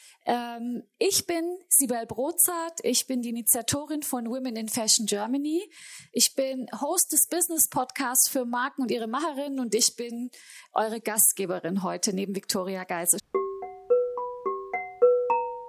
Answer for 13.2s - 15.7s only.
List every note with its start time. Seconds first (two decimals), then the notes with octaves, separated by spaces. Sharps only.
13.35 G4
13.62 F#5
13.90 B4
14.17 B5
14.46 G4
14.74 F#5
15.02 B4
15.30 A#5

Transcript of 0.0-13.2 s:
Ähm, ich bin Sibel Brozart. Ich bin die Initiatorin von Women in Fashion Germany. Ich bin Host des Business Podcasts für Marken und ihre Macherinnen und ich bin eure Gastgeberin heute neben Victoria Geise.